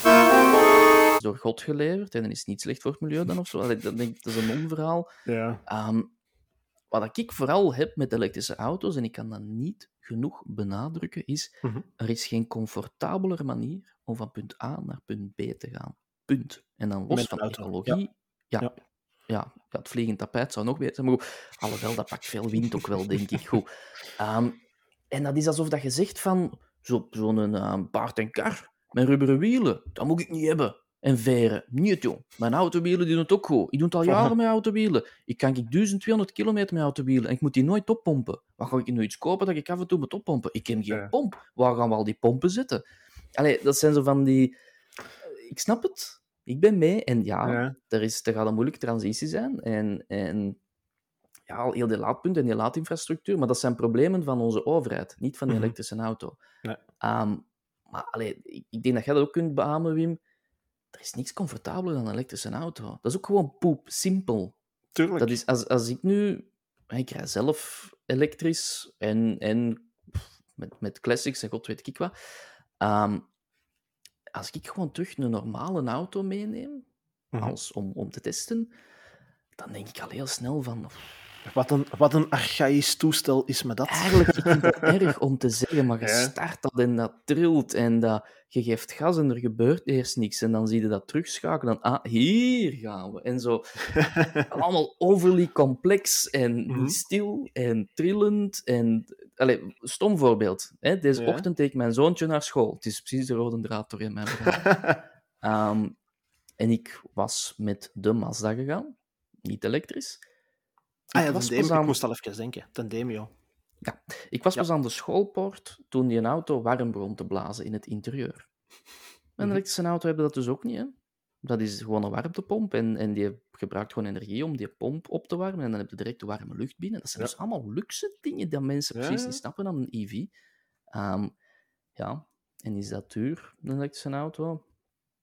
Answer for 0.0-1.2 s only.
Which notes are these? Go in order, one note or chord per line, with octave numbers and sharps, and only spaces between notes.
A#3 E4 F4 C#6 E6 G6
C4 F#4 G4 G5
D#4 G#4 A4 C#6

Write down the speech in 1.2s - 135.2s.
door God geleverd en dan is het niet slecht voor het milieu dan of zo. Dan denk ik, dat is een onverhaal. Ja. Ehm, wat ik vooral heb met elektrische auto's, en ik kan dat niet genoeg benadrukken, is Mhm. er is geen comfortabelere manier om van punt A naar punt B te gaan. Punt. En dan los van een ecologie. Ja. Ja. Ja. ja, het vliegend tapijt zou nog beter zijn. Maar goed, alhoewel, dat pakt veel wind ook wel, denk ik. Goed. Ehm, en dat is alsof dat je zegt van zo- zo'n eh, paard en kar met rubberen wielen, dat moet ik niet hebben. En veren. Niet, joh. Mijn autowielen doen het ook goed. Ik doe het al jaren met autowielen. Ik kan ik 1200 kilometer met autowielen en ik moet die nooit oppompen. Wat ga ik nu iets kopen dat ik af en toe moet oppompen? Ik heb geen Ja. pomp. Waar gaan we al die pompen zetten? Allee, dat zijn zo van die... Ik snap het. Ik ben mee. En ja, Ja. er, is, er gaat een moeilijke transitie zijn. En, en ja, al heel die laadpunten en die laadinfrastructuur. Maar dat zijn problemen van onze overheid, niet van de Mhm. elektrische auto. Nee. Ehm, Maar allee, ik, ik denk dat jij dat ook kunt beamen, Wim. Er is niks comfortabeler dan een elektrische auto. Dat is ook gewoon poep, simpel. Tuurlijk. Dat is, als, als ik nu... Ik rij zelf elektrisch en, en met, met classics en god weet ik wat. Ehm, als ik gewoon terug een normale auto meeneem, Mhm. als, om, om te testen, dan denk ik al heel snel van... Wat een, wat een archaïsch toestel is me dat. Eigenlijk, ik vind het erg om te zeggen, maar je Ja. start dat en dat trilt en dat, je geeft gas en er gebeurt eerst niks. En dan zie je dat terugschakelen. Dan, ah, hier gaan we. En zo, allemaal overly complex en Mhm. stil en trillend. En, allee, stom voorbeeld. Hè? Deze Ja. ochtend deed ik mijn zoontje naar school. Het is precies de rode draad door in mijn verhaal. Ehm, en ik was met de Mazda gegaan, niet elektrisch. Ah Ik ja, Demio. aan- Ik moest al even denken. Ten Demio. Ik was Ja. pas aan de schoolpoort toen die een auto warm begon te blazen in het interieur. Een Mhm. elektrische auto hebben dat dus ook niet. Hè? Dat is gewoon een warmtepomp en, en die gebruikt gewoon energie om die pomp op te warmen en dan heb je direct de warme lucht binnen. Dat zijn Ja. dus allemaal luxe dingen die mensen Ja, precies ja. niet snappen aan een EV. Ehm, ja, en is dat duur, een elektrische auto?